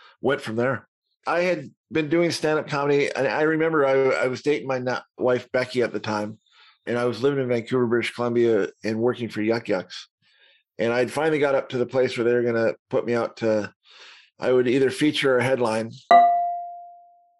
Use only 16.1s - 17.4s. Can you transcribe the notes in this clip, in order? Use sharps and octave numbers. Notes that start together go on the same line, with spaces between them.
F5